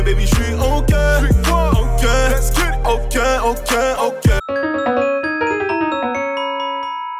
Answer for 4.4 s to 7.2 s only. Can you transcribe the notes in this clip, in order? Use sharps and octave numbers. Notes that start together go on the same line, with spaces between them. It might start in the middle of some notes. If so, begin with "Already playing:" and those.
Already playing: E6
C#4
G#6
D#4
C#4 E6
B3
C#4 D#7
D#4 G#6
A#4
G#4 D#7
G4
E4 A#5
D#4
C#4 E6
B3
C#4 C#7
B5
B5
B5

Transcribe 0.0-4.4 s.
Baby, je suis ok. Ok. Ok, ok, ok.